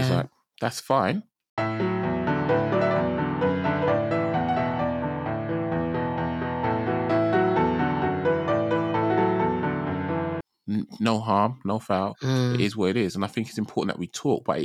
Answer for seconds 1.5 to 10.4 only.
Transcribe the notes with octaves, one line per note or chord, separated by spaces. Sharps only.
A2 E5
F#3
E2
D3
A2 B4
F#3 D5
E5
D5
E2
D3
F#2 B4
D3 E5
B4
A2 D5
E3 E5
E2 F#5
F#5
B2 E5
E2 D5
D3
A2
E3
E2
B2
E2
B2
A2 A4
E3 F#4
A2 E4
F#3 F#4
E2 A4
D3 F#4
F#2 F#4
E3 B4
A2 D5
E3 B4
A2 A4
E4
F#4
F#3 A4
E2 A4
D3
F#2
E3